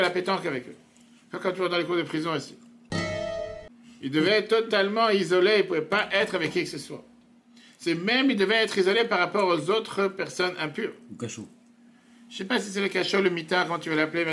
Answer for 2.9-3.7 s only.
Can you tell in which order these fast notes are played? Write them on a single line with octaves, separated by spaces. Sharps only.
D#5 A4 E5